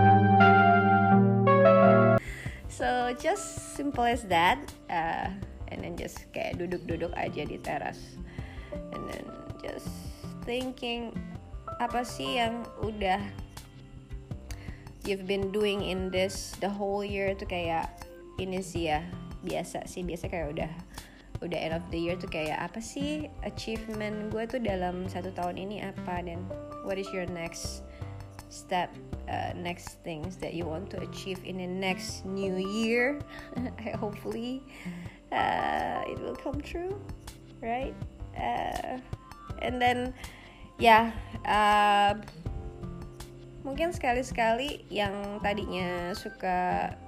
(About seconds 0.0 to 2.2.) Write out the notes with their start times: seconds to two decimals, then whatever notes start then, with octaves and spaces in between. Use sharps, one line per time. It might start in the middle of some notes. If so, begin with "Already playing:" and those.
Already playing: G#2 G3 G5
0.40 G#2 G3 F5
1.12 A#2 G3
1.47 C#5
1.65 E5
1.82 A#2 G3 F5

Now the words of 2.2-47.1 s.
So just simple as that uh, and then just kayak duduk-duduk aja di teras. And then just thinking apa sih yang udah you've been doing in this the whole year tuh kayak ini sih ya biasa sih biasa kayak udah udah end of the year tuh kayak apa sih achievement gue tuh dalam satu tahun ini apa? Dan what is your next step uh, next things that you want to achieve in the next new year? Hopefully uh, it will come true right? Uh, and then ya yeah, uh, mungkin sekali-sekali yang tadinya suka